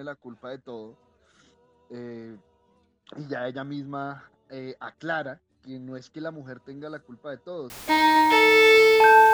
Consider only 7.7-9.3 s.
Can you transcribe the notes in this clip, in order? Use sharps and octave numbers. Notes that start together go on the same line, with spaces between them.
D#4
A4
A5 G6